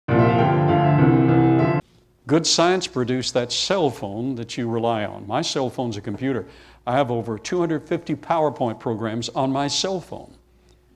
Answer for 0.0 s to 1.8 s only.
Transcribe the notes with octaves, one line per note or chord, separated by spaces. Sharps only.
C2 A#2 F3 D5
E5
F5
G2 D3 F3 G5
D2 D3 F3 F5
E5
C2 C3 E3
C2 C3 E3
D3 F3 E5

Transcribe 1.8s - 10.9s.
Good science produced that cell phone that you rely on. My cell phone's a computer. I have over 250 PowerPoint programs on my cell phone.